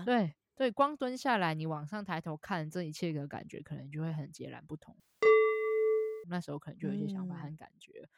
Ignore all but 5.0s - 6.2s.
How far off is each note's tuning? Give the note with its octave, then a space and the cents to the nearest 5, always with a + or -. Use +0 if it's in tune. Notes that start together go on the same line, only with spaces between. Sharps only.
A4 -10